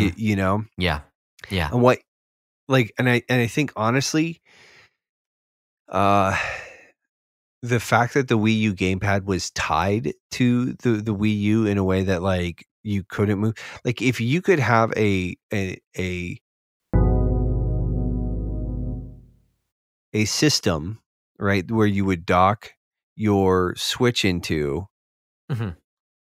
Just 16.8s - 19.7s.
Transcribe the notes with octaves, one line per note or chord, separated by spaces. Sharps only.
G#1 F2 B2